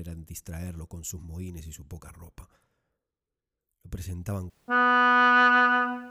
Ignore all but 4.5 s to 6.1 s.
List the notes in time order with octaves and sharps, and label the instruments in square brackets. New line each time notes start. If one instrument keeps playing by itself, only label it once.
[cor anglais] B3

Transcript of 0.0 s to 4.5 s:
era distraerlo con sus mohines y su poca ropa. Lo presentaban